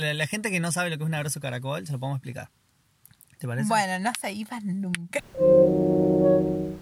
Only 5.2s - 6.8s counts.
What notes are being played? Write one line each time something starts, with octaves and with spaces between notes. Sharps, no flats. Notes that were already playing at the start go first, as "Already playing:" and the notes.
F2 D#3 F#3 C5
C#5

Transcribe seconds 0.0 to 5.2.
La, la gente que no sabe lo que es un abrazo caracol, se lo podemos explicar. ¿Te parece? Bueno, no se iban nunca.